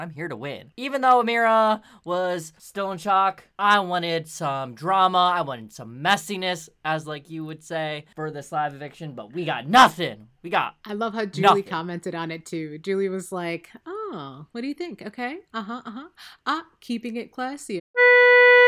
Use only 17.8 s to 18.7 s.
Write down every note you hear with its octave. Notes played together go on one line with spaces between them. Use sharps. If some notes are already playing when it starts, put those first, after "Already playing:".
B4